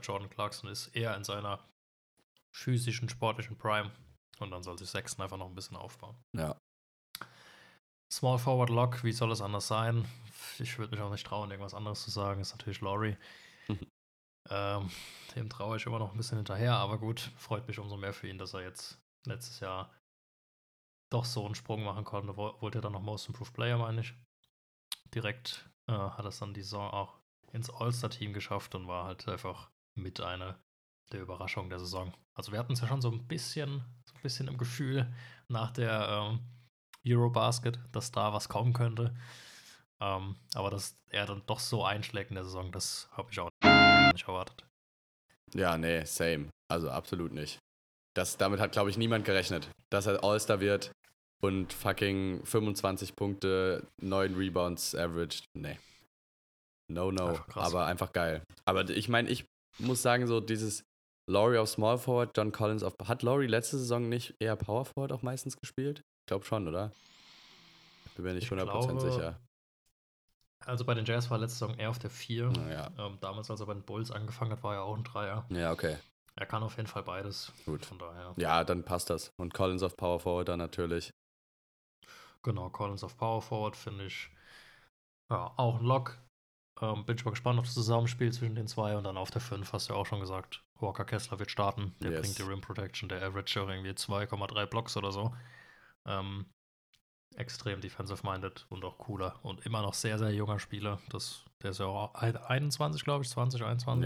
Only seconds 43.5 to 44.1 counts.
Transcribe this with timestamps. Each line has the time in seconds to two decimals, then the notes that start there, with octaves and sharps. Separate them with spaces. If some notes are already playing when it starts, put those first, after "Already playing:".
43.63 F2 C#3 G#3 D#4 F5
43.96 C#3